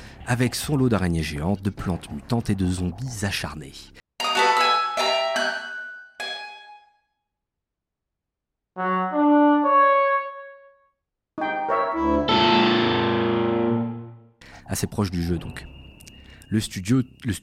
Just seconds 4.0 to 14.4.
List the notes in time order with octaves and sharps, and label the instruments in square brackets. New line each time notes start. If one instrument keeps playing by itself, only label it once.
[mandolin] A#5 D#6
F#4 A4 B4
G#5 E6
E5 G5 A5 A#5
F#6 G6
G#5
[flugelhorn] F#3
D4
C#5
[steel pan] D#4 G5
A#4 C#5 E5
[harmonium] D2 E4
[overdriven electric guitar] A#2 A4